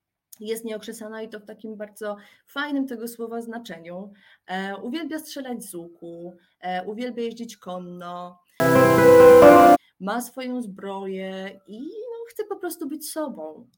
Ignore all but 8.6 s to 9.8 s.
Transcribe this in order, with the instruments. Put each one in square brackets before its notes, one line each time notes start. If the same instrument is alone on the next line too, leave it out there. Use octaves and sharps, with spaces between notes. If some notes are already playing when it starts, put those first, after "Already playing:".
Already playing: [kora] C3 E3 E4
C4
B4
C4
[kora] D4 [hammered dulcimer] F4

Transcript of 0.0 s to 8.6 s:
Jest nieokrzesana i to w takim bardzo fajnym tego słowa znaczeniu. E, uwielbia strzelać z łuku, e, uwielbia jeździć konno,